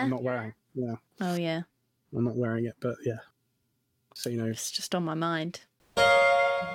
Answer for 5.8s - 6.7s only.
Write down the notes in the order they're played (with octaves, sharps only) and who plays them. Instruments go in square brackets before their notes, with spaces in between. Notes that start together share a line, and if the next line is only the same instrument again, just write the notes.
[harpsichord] A#4 C#5 D#5 [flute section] F5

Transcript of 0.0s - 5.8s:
I'm not wearing. Yeah, Oh yeah. I'm not wearing it, but yeah. So you know, It's just on my mind.